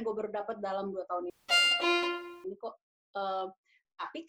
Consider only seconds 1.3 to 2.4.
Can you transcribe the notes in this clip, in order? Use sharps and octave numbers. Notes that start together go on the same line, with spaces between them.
F5
F4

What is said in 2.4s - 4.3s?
ini kok. Uh, tapi